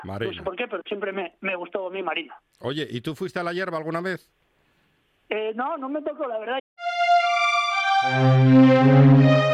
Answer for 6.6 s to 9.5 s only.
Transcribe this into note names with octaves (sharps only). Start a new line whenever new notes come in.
F5
D6
G5
C3
C4
C#3
D#5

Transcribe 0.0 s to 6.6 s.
Marina. No sé por qué, pero siempre me, me gustó a mí Marina. Oye, ¿y tú fuiste a la hierba alguna vez? Eh, no, no me tocó, la verdad.